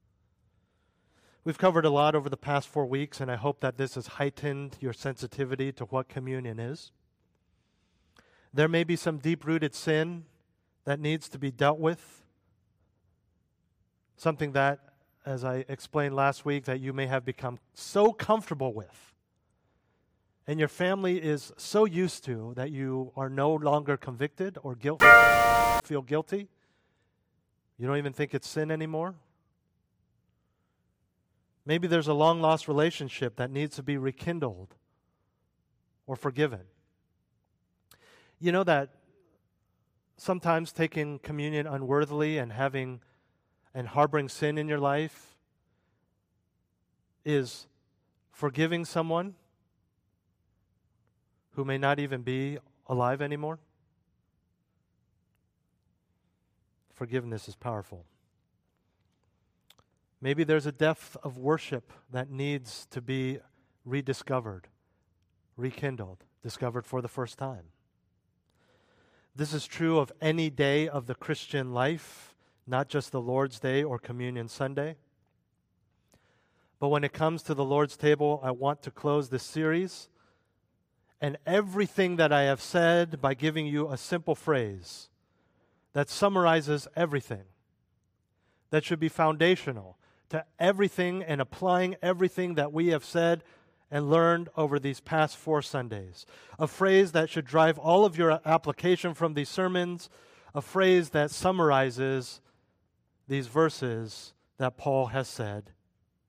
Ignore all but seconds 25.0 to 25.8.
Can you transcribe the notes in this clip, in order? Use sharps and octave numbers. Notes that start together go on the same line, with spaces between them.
A#4 D5 F5